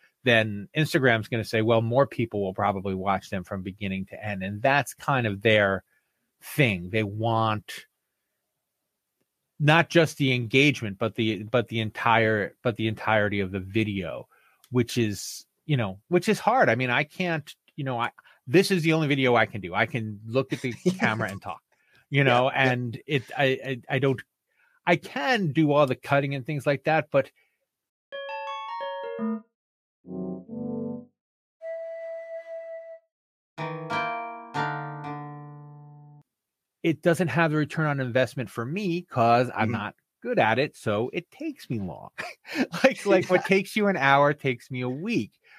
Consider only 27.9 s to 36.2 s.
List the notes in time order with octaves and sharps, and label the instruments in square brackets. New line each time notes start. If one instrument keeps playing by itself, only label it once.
[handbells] C#5
A5
C#6
A#5
C#5
A#4
A3
[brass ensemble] F2 C3 D#3 F#3
G2 D3 A3 B3
[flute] E5
[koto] D#3 E3
A#3 E4 F4 G5
D3 D4 D#4 F5
D3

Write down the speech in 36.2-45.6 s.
it doesn't have the return on investment for me because I'm Mhm. not good at it. So it takes me long. like like what takes you an hour takes me a week.